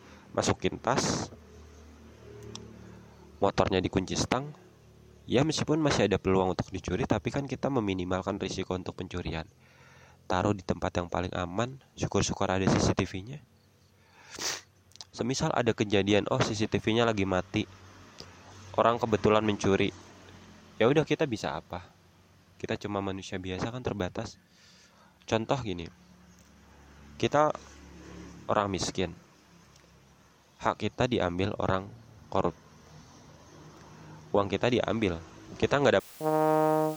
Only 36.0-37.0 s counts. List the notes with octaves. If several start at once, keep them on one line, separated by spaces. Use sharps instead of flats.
D#3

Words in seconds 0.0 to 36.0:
masukin tas, motornya dikunci stang. Ya meskipun masih ada peluang untuk dicuri, tapi kan kita meminimalkan risiko untuk pencurian. Taruh di tempat yang paling aman, syukur-syukur ada CCTV-nya Semisal ada kejadian, oh CCTV-nya lagi mati, orang kebetulan mencuri, ya udah kita bisa apa? Kita cuma manusia biasa kan terbatas. Contoh gini, kita orang miskin, hak kita diambil orang korup, uang kita diambil, kita nggak